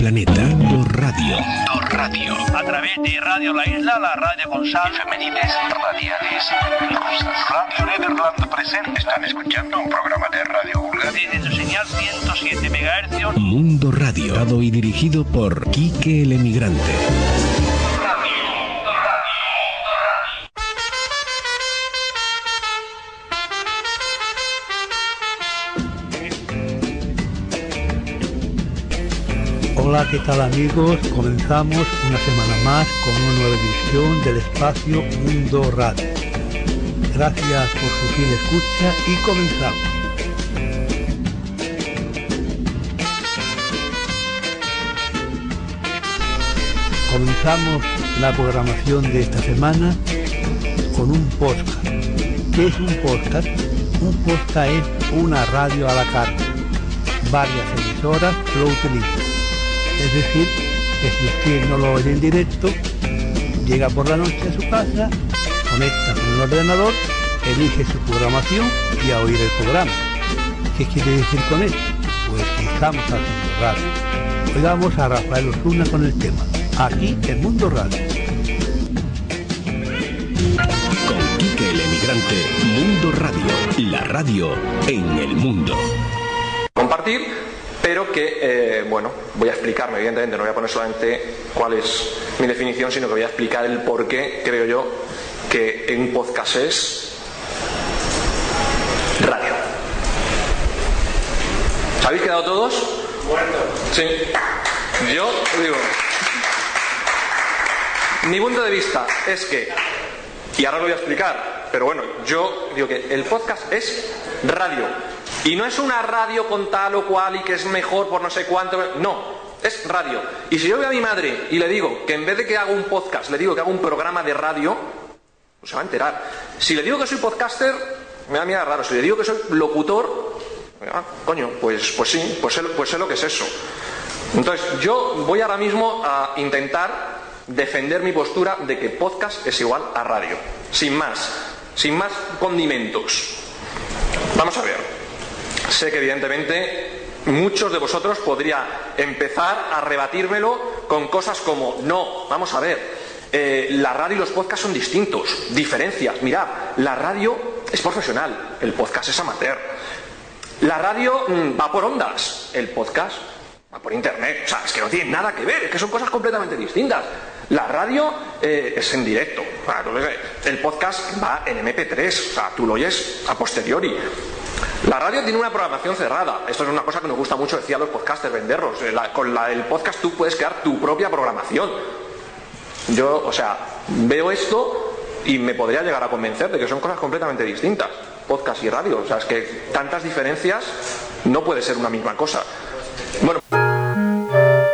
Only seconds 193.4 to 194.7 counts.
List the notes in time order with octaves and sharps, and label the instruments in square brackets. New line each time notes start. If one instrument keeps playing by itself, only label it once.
[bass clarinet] B2 [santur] G#4 A#4 G#5
[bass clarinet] G#3
[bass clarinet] C3 [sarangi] D5